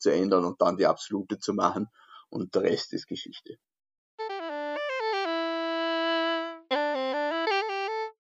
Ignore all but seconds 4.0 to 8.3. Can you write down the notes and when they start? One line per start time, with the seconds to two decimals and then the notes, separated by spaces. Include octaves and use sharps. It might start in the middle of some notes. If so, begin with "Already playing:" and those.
4.19 A4
4.29 G4
4.40 E4
4.50 D4
4.77 D5
4.89 C5
5.01 A4
5.13 G4
5.25 E4
6.71 C4
6.75 D4
6.95 C4
7.13 D4
7.32 E4
7.47 A4
7.51 G4
7.62 A4
7.69 G4
7.88 A4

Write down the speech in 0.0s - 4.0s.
zu ändern und dann die absolute zu machen und der Rest ist Geschichte.